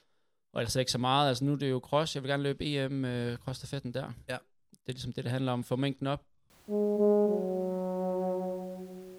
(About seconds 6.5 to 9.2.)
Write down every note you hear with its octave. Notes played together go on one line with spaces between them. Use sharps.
G#3
G#3
F#3